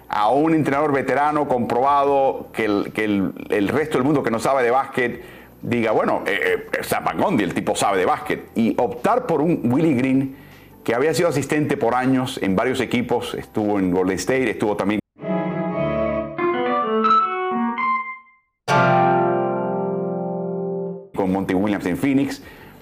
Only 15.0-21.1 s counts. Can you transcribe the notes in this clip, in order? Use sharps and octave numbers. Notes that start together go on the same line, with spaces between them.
D#3 F3 F#3 E4 G#4
D2 D3 E4 C#5 D#5
F4
B3
D5
A3
E6
F#4
A#3
C6
C3 F3 G3 A#3